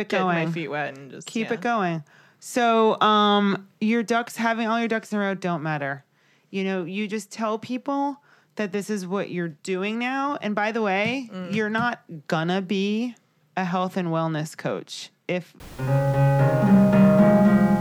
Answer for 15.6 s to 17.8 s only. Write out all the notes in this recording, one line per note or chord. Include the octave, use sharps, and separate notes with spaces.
C3
C#3
C#3
C3 D#3
D#3 G3 G#3
D#3 G3
F3 G#3
F3 G#3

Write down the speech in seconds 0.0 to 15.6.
know, it get my going. feet wet and just keep yeah. it going. So, um, your ducks having all your ducks in a row don't matter. You know, you just tell people that this is what you're doing now. And by the way, you're not gonna be a health and wellness coach. If